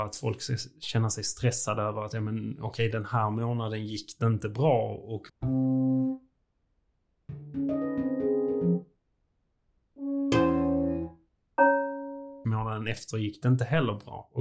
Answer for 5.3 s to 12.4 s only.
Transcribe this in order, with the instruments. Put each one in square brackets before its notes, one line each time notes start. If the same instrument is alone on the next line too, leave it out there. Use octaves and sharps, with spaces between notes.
[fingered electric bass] C3 [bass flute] C4
[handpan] D3
C#4
D#5
B4
C4
G#4
A#4
F3
[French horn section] C#4
[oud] E2 C5
[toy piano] C#4 C#5 A#5